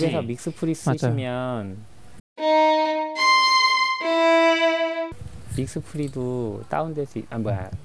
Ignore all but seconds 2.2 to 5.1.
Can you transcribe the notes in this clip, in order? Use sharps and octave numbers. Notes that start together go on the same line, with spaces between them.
D#4
C6
E4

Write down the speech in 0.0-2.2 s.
집에서 믹스프리 맞아요. 쓰시면